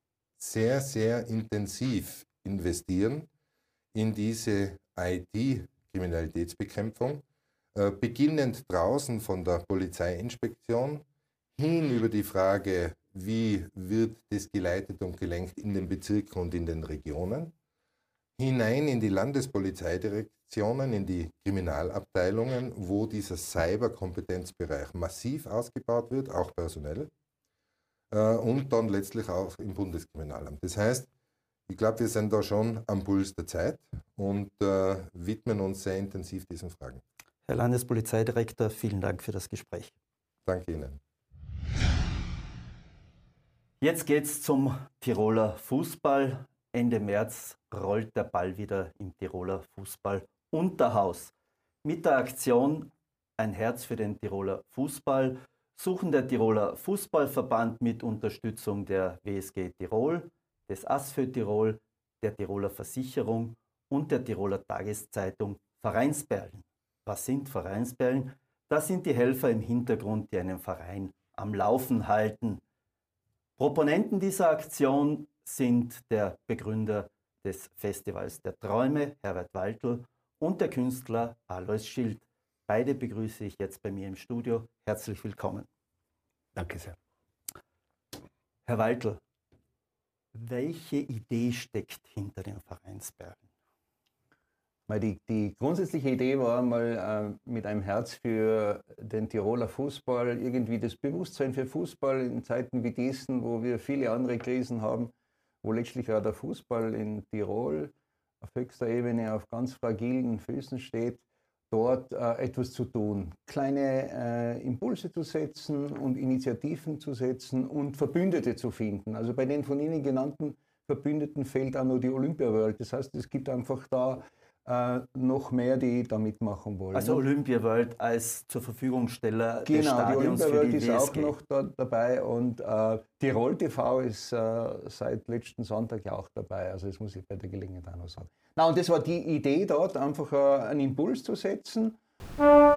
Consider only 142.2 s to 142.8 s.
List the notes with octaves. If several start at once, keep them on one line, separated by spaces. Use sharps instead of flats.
D4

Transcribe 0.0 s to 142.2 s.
sehr, sehr intensiv investieren in diese IT-Kriminalitätsbekämpfung. Äh, beginnend draußen von der Polizeiinspektion hin über die Frage, wie wird das geleitet und gelenkt in den Bezirken und in den Regionen, hinein in die Landespolizeidirektionen, in die Kriminalabteilungen, wo dieser Cyberkompetenzbereich massiv ausgebaut wird, auch personell, äh, und dann letztlich auch im Bundeskriminalamt. Das heißt, ich glaube, wir sind da schon am Puls der Zeit und äh, widmen uns sehr intensiv diesen Fragen. Herr Landespolizeidirektor, vielen Dank für das Gespräch. Danke Ihnen. Jetzt geht's zum Tiroler Fußball. Ende März rollt der Ball wieder im Tiroler Fußball Unterhaus. Mit der Aktion Ein Herz für den Tiroler Fußball suchen der Tiroler Fußballverband mit Unterstützung der WSG Tirol, des ASFÖ Tirol, der Tiroler Versicherung und der Tiroler Tageszeitung Vereinsperlen. Was sind Vereinsbällen? Das sind die Helfer im Hintergrund, die einen Verein am Laufen halten. Proponenten dieser Aktion sind der Begründer des Festivals der Träume, Herbert Waltl, und der Künstler Alois Schild. Beide begrüße ich jetzt bei mir im Studio. Herzlich willkommen. Danke sehr. Herr Waltl, welche Idee steckt hinter den Vereinsbällen? Die, die grundsätzliche Idee war mal äh, mit einem Herz für den Tiroler Fußball, irgendwie das Bewusstsein für Fußball in Zeiten wie diesen, wo wir viele andere Krisen haben, wo letztlich auch der Fußball in Tirol auf höchster Ebene auf ganz fragilen Füßen steht, dort äh, etwas zu tun, kleine äh, Impulse zu setzen und Initiativen zu setzen und Verbündete zu finden. Also bei den von Ihnen genannten Verbündeten fehlt auch nur die Olympia World. Das heißt, es gibt einfach da äh, noch mehr, die da mitmachen wollen. Also Olympia World als zur Verfügungsteller genau, des Stadions die Olympia World ist auch noch da, dabei und äh, Tirol TV ist äh, seit letzten Sonntag ja auch dabei. Also das muss ich bei der Gelegenheit auch noch sagen. Na und das war die Idee dort, einfach äh, einen Impuls zu setzen